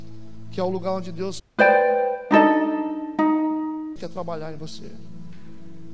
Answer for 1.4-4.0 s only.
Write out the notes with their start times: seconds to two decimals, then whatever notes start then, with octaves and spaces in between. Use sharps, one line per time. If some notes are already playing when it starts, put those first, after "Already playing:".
1.59 B4 C5 D5 G5
2.31 D4 D#4 A4 D#5
3.19 D#4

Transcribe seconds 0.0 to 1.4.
que é o lugar onde Deus